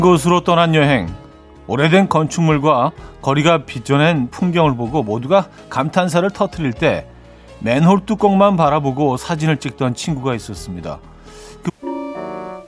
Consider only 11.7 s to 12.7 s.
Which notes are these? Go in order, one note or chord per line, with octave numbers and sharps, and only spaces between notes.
C#4 E4 F4 D5
D#2 F#3 E5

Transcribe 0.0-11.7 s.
곳으로 떠난 여행. 오래된 건축물과 거리가 빚어낸 풍경을 보고 모두가 감탄사를 터뜨릴 때 맨홀 뚜껑만 바라보고 사진을 찍던 친구가 있었습니다. 그